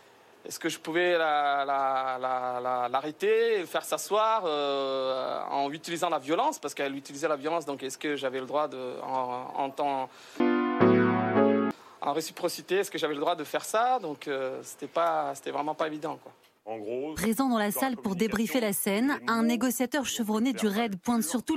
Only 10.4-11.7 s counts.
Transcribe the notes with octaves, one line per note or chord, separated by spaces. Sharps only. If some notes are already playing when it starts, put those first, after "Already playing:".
Already playing: B3 D4 F4
A2 F#3 B3 F#4
A3 C#4 G#4 C#5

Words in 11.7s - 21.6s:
en réciprocité, est-ce que j'avais le droit de faire ça? Donc euh, c'était pas, c'était vraiment pas évident, quoi. En gros. Présent dans la salle pour débriefer la scène, un négociateur chevronné du RAID pointe surtout